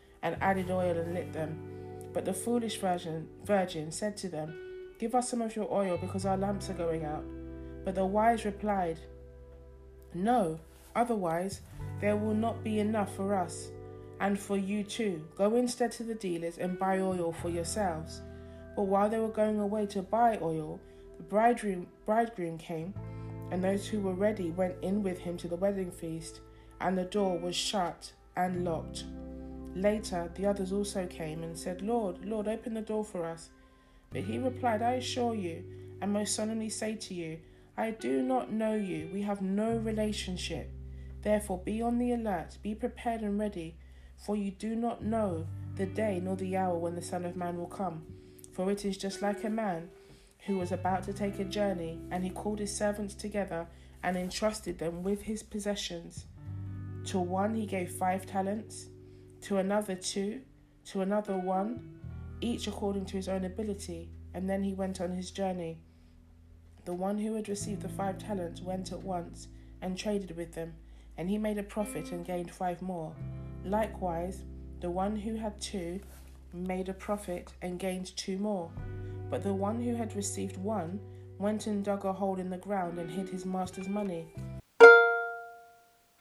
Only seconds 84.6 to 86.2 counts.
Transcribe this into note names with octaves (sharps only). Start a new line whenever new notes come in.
A#4 F5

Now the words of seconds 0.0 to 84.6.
and added oil and lit them. But the foolish virgin, virgin said to them, Give us some of your oil because our lamps are going out. But the wise replied, No, otherwise there will not be enough for us and for you too. Go instead to the dealers and buy oil for yourselves. But while they were going away to buy oil, the bridegroom, bridegroom came, and those who were ready went in with him to the wedding feast, and the door was shut and locked. Later, the others also came and said, Lord, Lord, open the door for us. But he replied, I assure you, and most solemnly say to you, I do not know you. We have no relationship. Therefore, be on the alert, be prepared and ready for you do not know the day nor the hour when the Son of Man will come. For it is just like a man who was about to take a journey, and he called his servants together and entrusted them with his possessions. To one he gave five talents, to another two, to another one, each according to his own ability, and then he went on his journey. The one who had received the five talents went at once and traded with them, and he made a profit and gained five more. Likewise, the one who had two made a profit and gained two more. But the one who had received one went and dug a hole in the ground and hid his master's money.